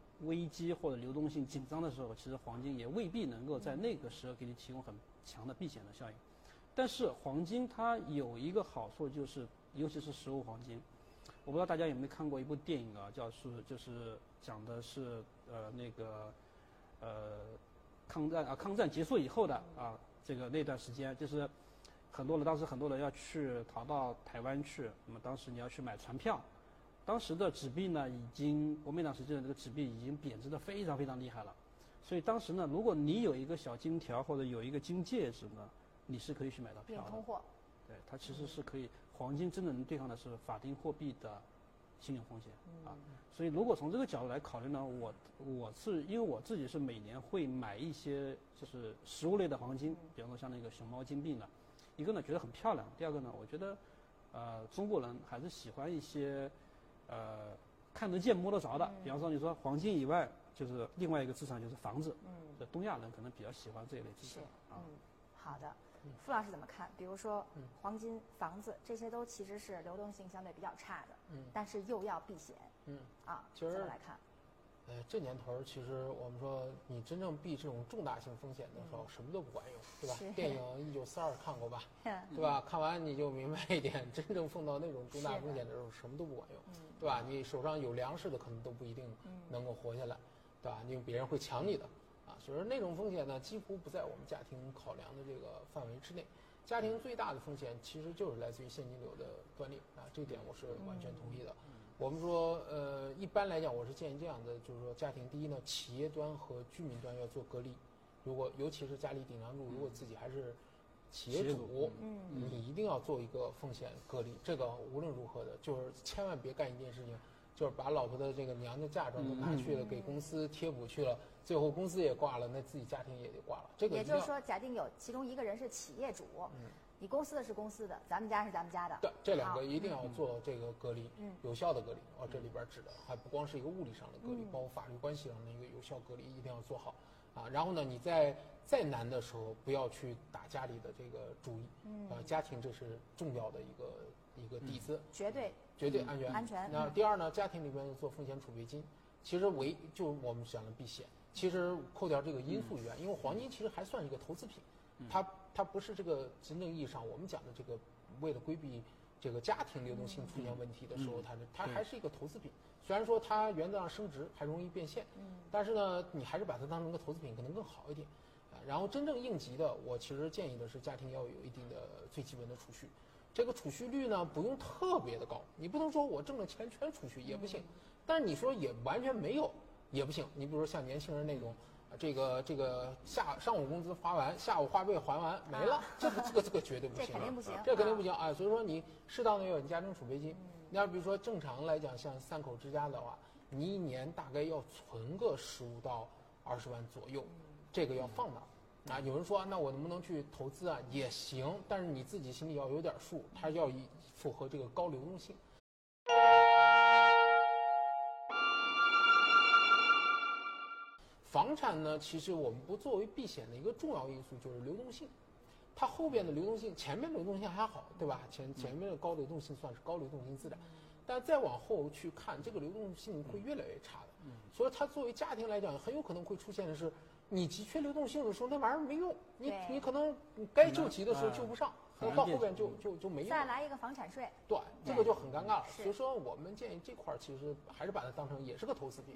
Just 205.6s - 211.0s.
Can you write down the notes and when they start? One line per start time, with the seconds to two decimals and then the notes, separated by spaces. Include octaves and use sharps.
206.09 A#4 F5 G#5
208.32 D6 F6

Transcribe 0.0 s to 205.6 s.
危机或者流动性紧张的时候，其实黄金也未必能够在那个时候给你提供很强的避险的效应。但是黄金它有一个好处就是。尤其是实物黄金，我不知道大家有没有看过一部电影啊，叫是就是讲的是呃那个呃抗战啊抗战结束以后的啊这个那段时间，就是很多人当时很多人要去逃到台湾去，那么当时你要去买船票，当时的纸币呢已经国民党时期的这个纸币已经贬值的非常非常厉害了，所以当时呢如果你有一个小金条或者有一个金戒指呢，你是可以去买到票的。对，它其实是可以，黄金真的能对抗的是法定货币的信用风险啊。所以如果从这个角度来考虑呢，我我是因为我自己是每年会买一些就是实物类的黄金，比方说像那个熊猫金币呢，一个呢觉得很漂亮，第二个呢我觉得，呃，中国人还是喜欢一些呃看得见摸得着的，比方说你说黄金以外，就是另外一个资产就是房子，嗯，东亚人可能比较喜欢这一类资产啊。好的。傅老师怎么看？比如说，黄金、房子这些都其实是流动性相对比较差的，嗯但是又要避险。嗯，啊，怎么来看？呃，这年头儿其实我们说，你真正避这种重大性风险的时候，什么都不管用，对吧？电影《一九四二》看过吧？对吧？看完你就明白一点，真正碰到那种重大风险的时候，什么都不管用，对吧？你手上有粮食的，可能都不一定能够活下来，对吧？因为别人会抢你的。啊，所以说那种风险呢，几乎不在我们家庭考量的这个范围之内。家庭最大的风险其实就是来自于现金流的断裂啊，这点我是完全同意的。我们说，呃，一般来讲，我是建议这样的，就是说，家庭第一呢，企业端和居民端要做隔离。如果尤其是家里顶梁柱，如果自己还是企业主，嗯，你一定要做一个风险隔离。这个无论如何的，就是千万别干一件事情。就是把老婆的这个娘家嫁妆都拿去了，给公司贴补去了，最后公司也挂了，那自己家庭也就挂了。这个也就是说，假定有其中一个人是企业主，你公司的是公司的，咱们家是咱们家的。对，这两个一定要做这个隔离，有效的隔离。哦，这里边指的还不光是一个物理上的隔离，包括法律关系上的一个有效隔离，一定要做好。啊，然后呢，你在再难的时候，不要去打家里的这个主意。嗯，啊，家庭这是重要的一个。一个底子，绝对绝对安全。安全。那第二呢？家庭里面做风险储备金，其实为就我们讲的避险。其实扣掉这个因素以外，因为黄金其实还算一个投资品，它它不是这个真正意义上我们讲的这个为了规避这个家庭流动性出现问题的时候，它是它还是一个投资品。虽然说它原则上升值还容易变现，但是呢，你还是把它当成个投资品可能更好一点。啊，然后真正应急的，我其实建议的是家庭要有一定的最基本的储蓄。这个储蓄率呢，不用特别的高，你不能说我挣了钱全储蓄也不行，但是你说也完全没有也不行。你比如说像年轻人那种，这个这个下上午工资发完，下午花呗还完没了，这个这个这个绝对不 行，这肯定不行，这肯定不行啊！所以说你适当的要有家庭储备金。你要比如说正常来讲，像三口之家的话，你一年大概要存个十五到二十万左右，这个要放那。啊，有人说那我能不能去投资啊？也行，但是你自己心里要有点数，它要以符合这个高流动性。